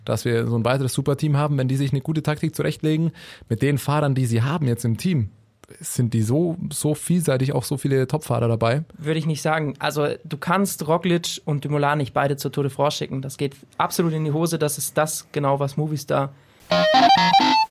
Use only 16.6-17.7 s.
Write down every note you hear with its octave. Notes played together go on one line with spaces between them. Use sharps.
F3 D#5
C4 D#4 G5
F5
G5
F3 A#5
G5
C4 D#4 A5